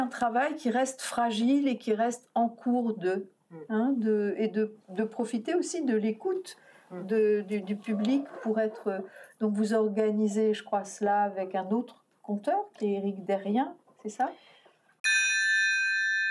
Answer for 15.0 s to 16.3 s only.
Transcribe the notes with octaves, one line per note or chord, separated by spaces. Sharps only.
G6 A6 D#7